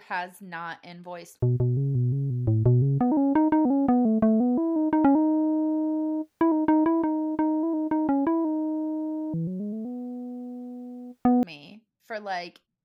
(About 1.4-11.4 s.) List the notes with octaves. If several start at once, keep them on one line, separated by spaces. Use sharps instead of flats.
B2
B2
C#3
B2
C#3
B2
A2
B2
C#3
B3
D#4
C#4
D#4
D#4
B3
C#4
B3
A3
A3
B3
E4
D#4
D#4
C#4
D#4
E4
D#4
D#4
E4
D#4
D#4
E4
D#4
D#4
C#4
E4
D#4
E3
F#3
G#3
A3
B3
B3